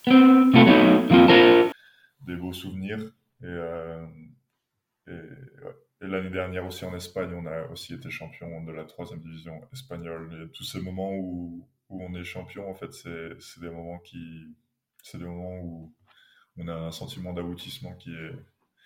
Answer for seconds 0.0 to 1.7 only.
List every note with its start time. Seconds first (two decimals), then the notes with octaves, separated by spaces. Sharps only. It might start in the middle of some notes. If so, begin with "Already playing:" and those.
0.07 B3 C4
0.54 C3 A3 B3 F4 A4
0.66 F#3 A3 B3 D#4
1.10 D3 F3 A#3 C4 F4
1.28 F4 A#4 C5 A5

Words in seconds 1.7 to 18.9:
des beaux souvenirs. Et, l'année dernière aussi en Espagne, on a aussi été champion de la troisième division espagnole. Et tous ces moments où, on est champion, en fait, c'est des moments qui, c'est des moments où on a un sentiment d'aboutissement qui est,